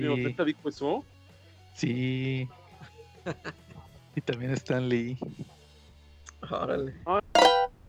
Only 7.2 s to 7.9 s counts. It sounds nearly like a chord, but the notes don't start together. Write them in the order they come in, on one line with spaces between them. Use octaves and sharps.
F5 B5 B4 G5